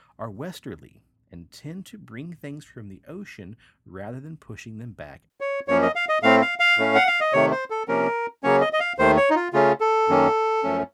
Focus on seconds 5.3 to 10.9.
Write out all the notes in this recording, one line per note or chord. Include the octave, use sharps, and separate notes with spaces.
C#5
F#2 F3 A#3 C#4 C#5
D#5
F5
D#5
A2 A3 C4 F5
F5
F5
A2 A3 C#4
F#5
F5
D#5
C3 D#3 A3 C#5
C5
A4
C3 F3 A#3 C#4 A#4
C#3 F#3 A#3 C#4 C#5
D#5
D#5
F5
D#2 D#3 A3 C5
C#5
D#4
F4
C#3 A3 C#4 F4
A4
F#2 D#3 A#3 C#4
F#2 F3 A3 C#4